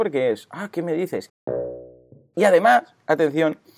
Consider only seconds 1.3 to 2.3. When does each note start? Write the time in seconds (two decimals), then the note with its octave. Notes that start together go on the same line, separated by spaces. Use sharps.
1.47 B1